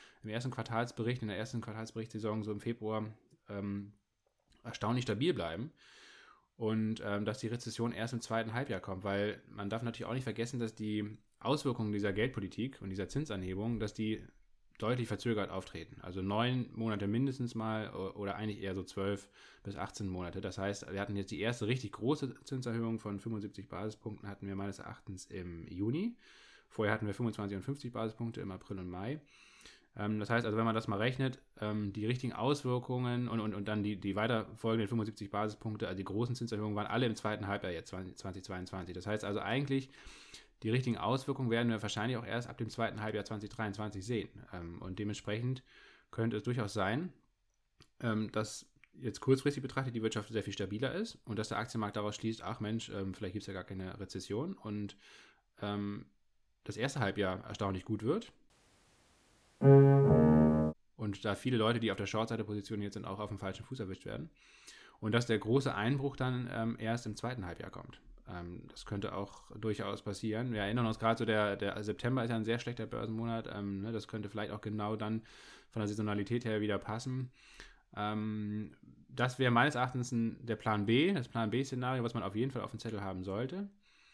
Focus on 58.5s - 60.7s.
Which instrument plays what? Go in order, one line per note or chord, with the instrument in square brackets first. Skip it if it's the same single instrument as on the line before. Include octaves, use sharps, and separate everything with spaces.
[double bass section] C#3
D#2